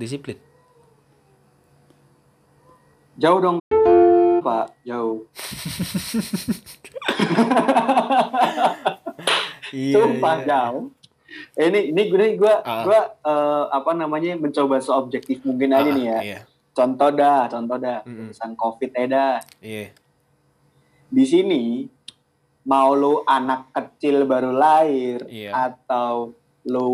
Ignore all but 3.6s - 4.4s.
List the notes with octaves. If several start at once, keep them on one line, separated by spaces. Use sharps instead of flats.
A4
F4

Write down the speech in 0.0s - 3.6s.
disiplin jauh dong